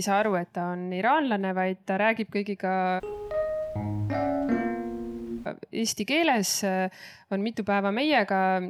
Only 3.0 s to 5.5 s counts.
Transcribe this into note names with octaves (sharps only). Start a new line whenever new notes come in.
G#4
D#5
G#2
C#4 D5 E5 F#5
A#3 B3 F4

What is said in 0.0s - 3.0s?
ei saa aru, et ta on iraanlane, vaid ta räägib kõigiga